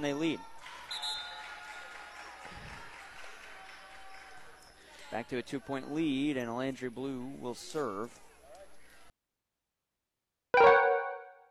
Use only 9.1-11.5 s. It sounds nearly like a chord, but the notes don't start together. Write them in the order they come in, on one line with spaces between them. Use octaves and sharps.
B4 G5 A#4 C#5 F#5